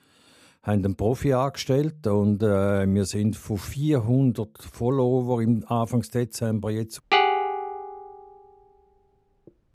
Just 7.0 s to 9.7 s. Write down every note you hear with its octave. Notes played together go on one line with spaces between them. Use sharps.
G4 G#4 F#5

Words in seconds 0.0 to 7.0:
haben einen Profi angestellt und äh, wir sind von 400 Follower im Anfangs Dezember jetzt